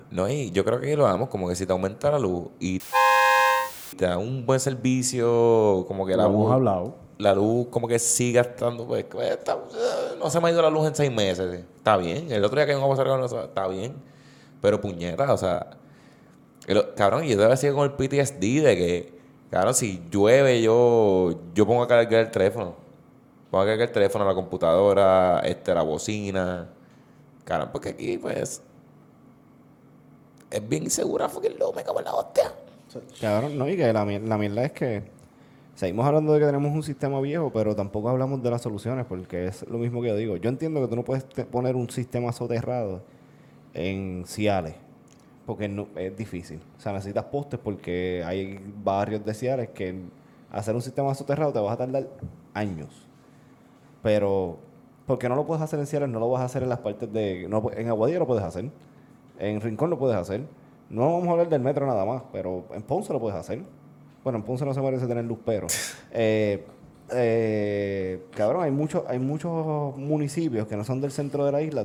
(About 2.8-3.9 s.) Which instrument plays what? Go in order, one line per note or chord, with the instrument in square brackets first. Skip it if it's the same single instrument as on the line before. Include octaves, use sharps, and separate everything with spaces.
[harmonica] C5 G#5 A#5